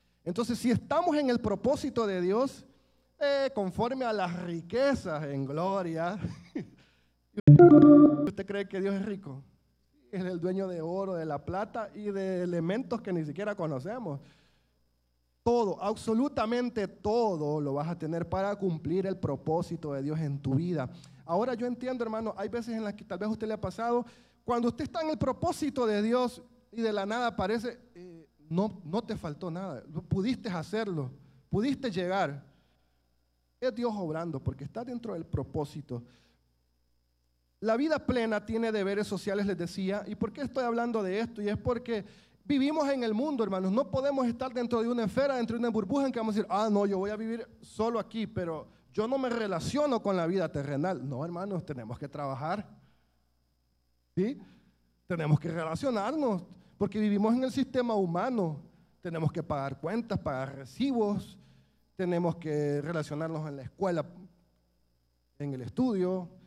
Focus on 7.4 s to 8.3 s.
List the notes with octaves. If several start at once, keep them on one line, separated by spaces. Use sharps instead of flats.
D3
F4
D4
D4